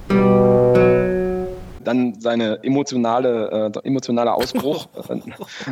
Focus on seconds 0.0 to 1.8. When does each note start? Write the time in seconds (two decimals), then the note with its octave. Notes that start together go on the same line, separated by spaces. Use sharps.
0.10 B2 G3
0.75 F#3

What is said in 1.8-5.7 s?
dann seine emotionale, äh, emotionale Ausbruch äh,